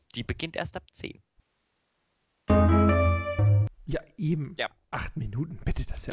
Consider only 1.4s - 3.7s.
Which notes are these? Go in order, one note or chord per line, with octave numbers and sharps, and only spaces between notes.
F2 G#3 D#4
G#3 E4
D5
G#2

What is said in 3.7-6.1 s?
Ja, eben. Ja. Acht Minuten, bitte das ja.